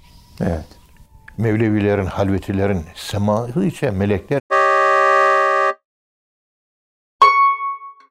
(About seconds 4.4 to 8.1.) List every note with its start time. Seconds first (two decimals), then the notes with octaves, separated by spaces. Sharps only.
4.51 G4 C#5 D#5
7.22 C#6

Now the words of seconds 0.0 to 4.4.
Evet. Mevlevilerin, halvetilerin semahı ise melekler